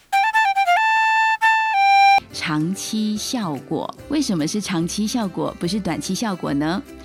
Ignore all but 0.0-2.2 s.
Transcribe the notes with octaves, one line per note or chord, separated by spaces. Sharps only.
G5
A5
A5
G5
G5
F5
A5
A5
G5